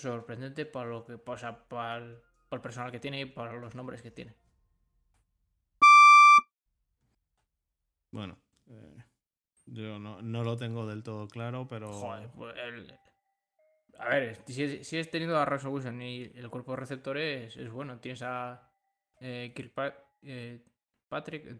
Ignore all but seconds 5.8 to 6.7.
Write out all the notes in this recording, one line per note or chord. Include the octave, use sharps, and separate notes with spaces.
D6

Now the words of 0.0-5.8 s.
sorprendente para lo que, sea, para el, para el personal que tiene y para los nombres que tiene.